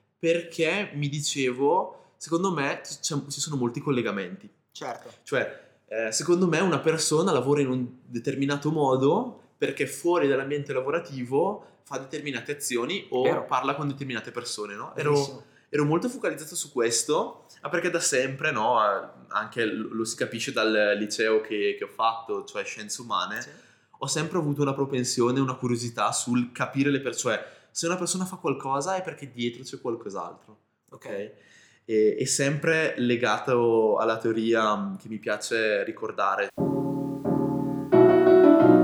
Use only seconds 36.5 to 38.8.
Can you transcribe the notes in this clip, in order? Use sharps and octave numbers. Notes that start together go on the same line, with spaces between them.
D#2 C#3 F3
D#2 C#3 F3
B1 B2 F#3 E4 F#4
E4 F#4
E4 F#4
D4 E4
B2 F#3 D#4 F4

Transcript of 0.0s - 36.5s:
perché mi dicevo, secondo me c- c'è- ci sono molti collegamenti. certo. Cioè, eh, secondo me una persona lavora in un determinato modo perché fuori dall'ambiente lavorativo fa determinate azioni o Vero. parla con determinate persone, no? Ero, ero molto focalizzato su questo, ma perché da sempre, no, anche lo si capisce dal liceo che, che ho fatto, cioè scienze umane, Sì. ho sempre avuto una propensione, una curiosità sul capire le persone. Cioè, se una persona fa qualcosa è perché dietro c'è qualcos'altro, ok? E, e sempre legato alla teoria mm, che mi piace ricordare,